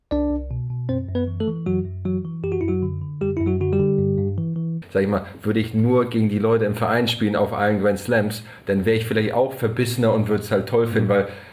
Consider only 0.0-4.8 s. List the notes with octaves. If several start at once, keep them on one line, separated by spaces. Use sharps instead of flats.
C2 D4 D5
C2
B2
B2
F#2 C4 C5
F#2
B3 B4
E3
A3 A4
E3
F#2 F#3 F#4
F#2
E3 F#3 F#4
E3
F#2 G4
F#4
F#2 E4
F#3 F#4
D3
D3
F#2 G3 G4
F#2 E4
F#3 F#4
D3 F#4
G3 G4
D3
G2
G2
E3
E3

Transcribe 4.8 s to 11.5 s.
Sag ich mal, würde ich nur gegen die Leute im Verein spielen auf allen Grand Slams, dann wäre ich vielleicht auch verbissener und würde es halt toll finden, weil